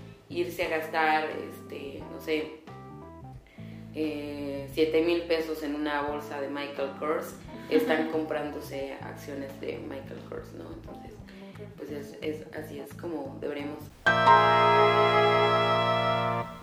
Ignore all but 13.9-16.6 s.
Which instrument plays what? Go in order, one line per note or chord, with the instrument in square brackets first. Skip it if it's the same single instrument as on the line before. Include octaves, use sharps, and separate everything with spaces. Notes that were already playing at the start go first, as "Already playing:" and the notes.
[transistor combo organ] A#2 F3 D5 [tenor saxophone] E5 [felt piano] G6
[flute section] G#4 [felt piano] A#5 C6